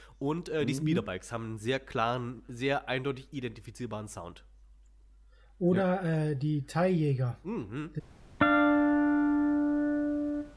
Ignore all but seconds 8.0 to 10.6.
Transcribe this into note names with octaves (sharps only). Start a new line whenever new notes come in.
D4 F5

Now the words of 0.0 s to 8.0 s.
und äh, die mhm. Speederbikes haben einen sehr klaren, sehr eindeutig identifizierbaren Sound. Oder ja. äh, die Teiljäger. Mhm.